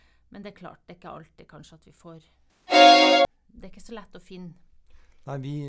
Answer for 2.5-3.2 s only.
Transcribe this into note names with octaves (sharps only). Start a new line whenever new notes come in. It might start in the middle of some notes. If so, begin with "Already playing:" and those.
C4 D#4 F#4 C#5 F5